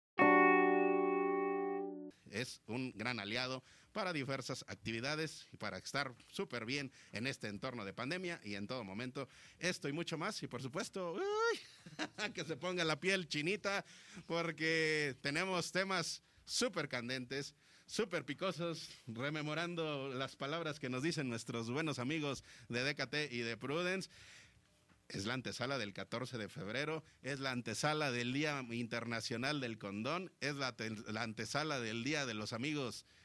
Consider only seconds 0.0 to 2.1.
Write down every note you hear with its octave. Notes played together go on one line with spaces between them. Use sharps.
F#3 D4 F#4 G4